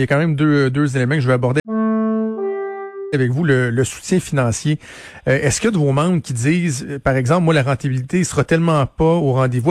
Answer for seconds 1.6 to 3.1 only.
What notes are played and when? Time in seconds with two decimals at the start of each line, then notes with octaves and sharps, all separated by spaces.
1.68 A3
2.37 G4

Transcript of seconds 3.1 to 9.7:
avec vous. Le, soutien financier. Euh, est-ce qu'il y a de vos membres qui disent, euh, par exemple, moi, la rentabilité sera tellement pas au rendez-vous